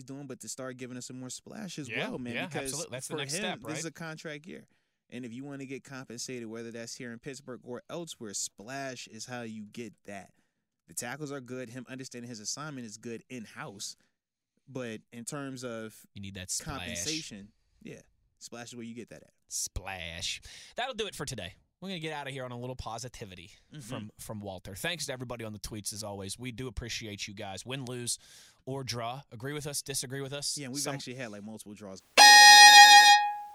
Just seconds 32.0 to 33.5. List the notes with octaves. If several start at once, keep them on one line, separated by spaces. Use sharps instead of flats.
G#5 A#6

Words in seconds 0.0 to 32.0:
doing, but to start giving us some more splash as Yeah, well, man. yeah, because absolutely. That's the for next him, step, This is a contract year. And if you want to get compensated, whether that's here in Pittsburgh or elsewhere, splash is how you get that. The tackles are good. Him understanding his assignment is good in house. But in terms of You need that splash. compensation, yeah, splash is where you get that at. Splash. That'll do it for today. We're gonna get out of here on a little positivity Mm-hmm. from from Walter. Thanks to everybody on the tweets as always. We do appreciate you guys. Win, lose, or draw. Agree with us, disagree with us. Yeah, and we've Some- actually had like multiple draws